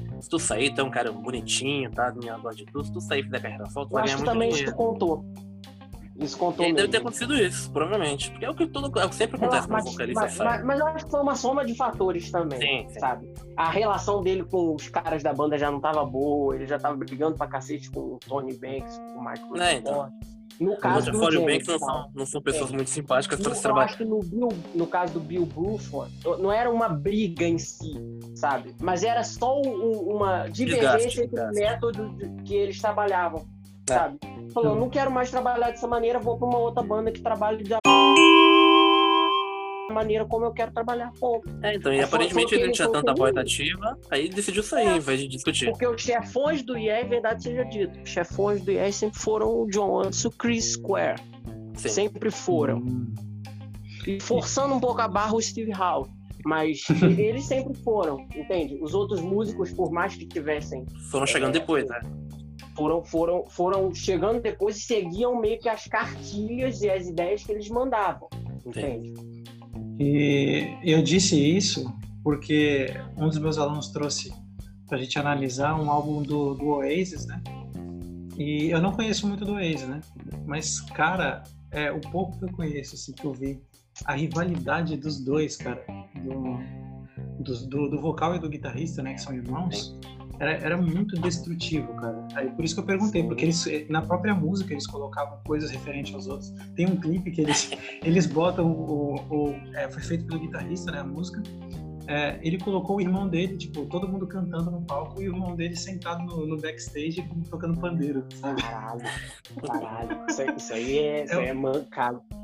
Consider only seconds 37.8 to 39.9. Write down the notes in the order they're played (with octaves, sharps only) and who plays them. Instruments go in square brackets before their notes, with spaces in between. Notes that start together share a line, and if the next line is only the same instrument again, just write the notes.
[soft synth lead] C#4 [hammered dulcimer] G4 [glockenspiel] B5 D#7 [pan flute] C6
[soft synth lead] E4 [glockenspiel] D7 E7 F#7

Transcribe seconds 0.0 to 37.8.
se tu sair, tu é um cara bonitinho, tá? Minha gosta de tudo. Se tu sair e fizer carreira solo, tu Eu vai ganhar muito também dinheiro. contou. Isso E contou aí deve ter acontecido isso, provavelmente. Porque é o que, todo, é o que sempre lá, acontece quando o mas, vocalista mas, mas- mas eu acho que foi uma soma de fatores também, Sim, sim. sabe? A relação dele com os caras da banda já não tava boa, ele já tava brigando pra cacete com o Tony Banks, com o Michael É, então. No O caso do e o James, Banks não são, não são pessoas muito simpáticas pra se eu trabalhar. acho que no, Bill, no caso do Bill Bruford, não era uma briga em si, sabe? Mas era só um- uma divergência entre o desgaste. método de- que eles trabalhavam, É. sabe? Falou, não quero mais trabalhar dessa maneira, vou pra uma outra banda que trabalhe da